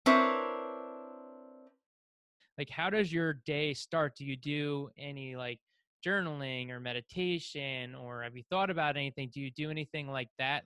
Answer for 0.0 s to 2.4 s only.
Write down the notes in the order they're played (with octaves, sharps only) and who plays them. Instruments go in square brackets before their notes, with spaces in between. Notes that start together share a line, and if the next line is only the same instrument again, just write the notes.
[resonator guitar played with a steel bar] C4 D4 E4 A#4 B4 C#5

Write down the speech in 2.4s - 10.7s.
like how does your day start do you do any like journaling or meditation or have you thought about anything do you do anything like that